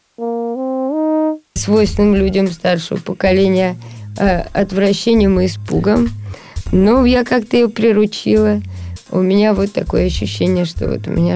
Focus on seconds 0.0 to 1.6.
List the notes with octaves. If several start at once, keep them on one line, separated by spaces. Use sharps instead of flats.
A#3
C4
D#4